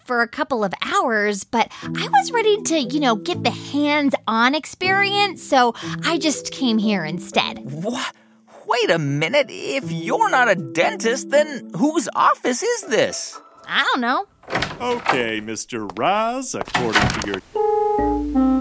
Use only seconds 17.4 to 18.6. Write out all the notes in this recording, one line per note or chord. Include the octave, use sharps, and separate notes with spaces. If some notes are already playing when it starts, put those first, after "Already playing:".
G#4 A4
A1 D4
C4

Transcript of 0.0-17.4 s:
for a couple of hours, but I was ready to, you know, get the hands on experience, so I just came here instead. What? Wait a minute. If you're not a dentist, then whose office is this? I don't know. Okay, Mr. Raz, according to your